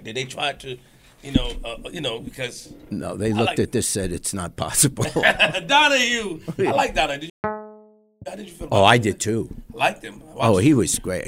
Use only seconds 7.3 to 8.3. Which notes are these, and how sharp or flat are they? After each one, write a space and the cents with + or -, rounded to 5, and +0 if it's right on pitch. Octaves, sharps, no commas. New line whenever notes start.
G#3 +45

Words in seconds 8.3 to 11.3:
How did you feel? oh, I did too. I liked him. Oh, he was great.